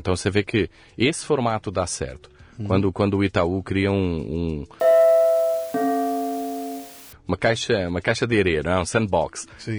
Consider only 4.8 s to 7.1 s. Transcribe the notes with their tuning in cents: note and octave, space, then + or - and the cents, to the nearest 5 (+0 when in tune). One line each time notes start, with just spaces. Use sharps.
C5 -30 E5 +0
C#4 -40 A4 +0 F5 +0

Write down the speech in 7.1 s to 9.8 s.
uma, caixa, uma caixa de areia, não é? um sandbox, Sim.